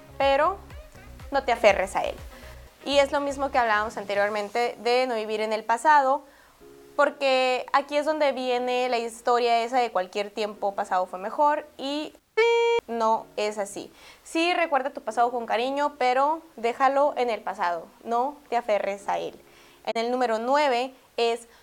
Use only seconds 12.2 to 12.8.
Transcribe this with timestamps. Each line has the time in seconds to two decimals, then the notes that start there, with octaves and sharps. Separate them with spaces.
12.38 A4
12.42 A#4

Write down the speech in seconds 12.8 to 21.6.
no es así. Sí, recuerda tu pasado con cariño, pero déjalo en el pasado, no te aferres a él. En el número 9 es